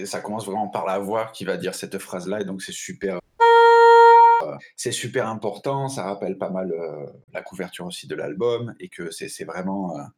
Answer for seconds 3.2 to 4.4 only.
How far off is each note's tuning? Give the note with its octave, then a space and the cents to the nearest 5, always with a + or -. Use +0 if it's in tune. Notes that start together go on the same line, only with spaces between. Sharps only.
A#4 -5